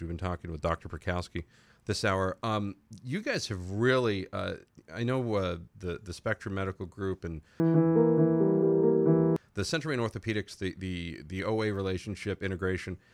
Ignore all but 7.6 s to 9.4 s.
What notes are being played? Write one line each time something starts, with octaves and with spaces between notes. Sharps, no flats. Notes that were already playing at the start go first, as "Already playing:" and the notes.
Already playing: E3
E3
A#3
E3
G3
G3
A#3
E3